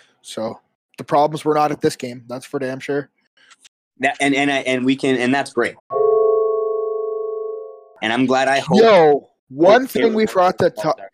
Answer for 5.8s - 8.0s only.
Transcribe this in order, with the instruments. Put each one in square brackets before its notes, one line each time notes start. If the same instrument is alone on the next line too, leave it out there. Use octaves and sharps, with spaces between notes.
[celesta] G#4 A4 C5 E5 F5 C#6